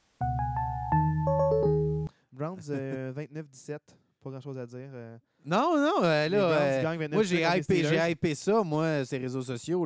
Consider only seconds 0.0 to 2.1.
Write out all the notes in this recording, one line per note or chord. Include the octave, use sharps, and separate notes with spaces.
C#2 B2 F#5
G#5
A5
E2 D#3 A5
C#5
C#5
A4
D#2 D#3 G#4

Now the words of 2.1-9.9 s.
Browns euh, 29-17. Pas grand-chose à dire. euh. Non, non, euh, là, euh, gagnent 29-17 moi j'ai hypé, ça, moi, ces réseaux sociaux.